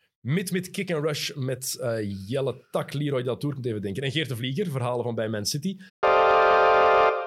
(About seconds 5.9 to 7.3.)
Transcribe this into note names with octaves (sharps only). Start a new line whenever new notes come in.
G4 A4 C5 D5 D#5 F5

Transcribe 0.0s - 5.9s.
Mid Mid Kick and Rush met eh, Jelle Tak, Leroy Deltour, moet even denken. En Geert de Vlieger, verhalen van bij Man City.